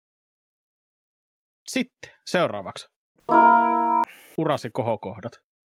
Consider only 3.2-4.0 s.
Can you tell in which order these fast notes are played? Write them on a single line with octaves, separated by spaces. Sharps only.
A#3 E4 A#4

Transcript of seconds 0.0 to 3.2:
Sitten seuraavaksi